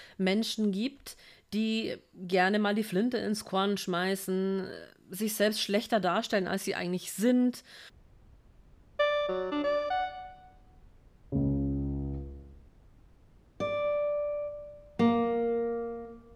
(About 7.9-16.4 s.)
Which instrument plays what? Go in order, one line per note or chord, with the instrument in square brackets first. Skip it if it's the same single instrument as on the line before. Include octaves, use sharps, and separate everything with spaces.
[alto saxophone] D5
F#3
D4
D5
F#5
[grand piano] C#2 C#3
[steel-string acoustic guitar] D5
A#3